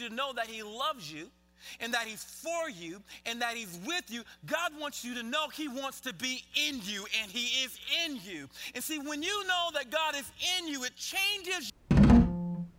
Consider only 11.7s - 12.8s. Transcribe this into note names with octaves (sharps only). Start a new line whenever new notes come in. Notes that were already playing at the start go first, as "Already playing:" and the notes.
D3
G#3
C#4
A#3
F3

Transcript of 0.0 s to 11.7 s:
you to know that he loves you, and that He's for you and that He's with you, God wants you to know He wants to be in you and He is in you. And see, when you know that God is in you, it changes